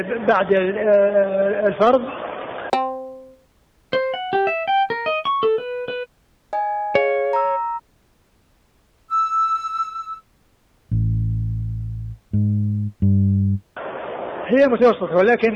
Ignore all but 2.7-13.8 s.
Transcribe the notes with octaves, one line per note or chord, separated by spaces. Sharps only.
C4
C5
F#5
G4
E5
G5
A#4
D#5
C#6
A4
B4
B4
D#5 G#5
G#4 C#5 F5
A#5 E6
E6
A1
G#2
G2